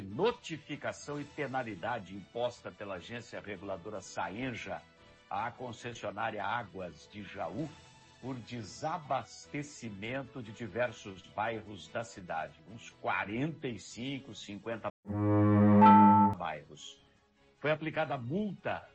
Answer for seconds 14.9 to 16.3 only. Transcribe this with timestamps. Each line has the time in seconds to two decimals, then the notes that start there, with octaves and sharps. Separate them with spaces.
15.10 G#2
15.82 A5 E6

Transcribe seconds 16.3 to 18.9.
bairros. Foi aplicada multa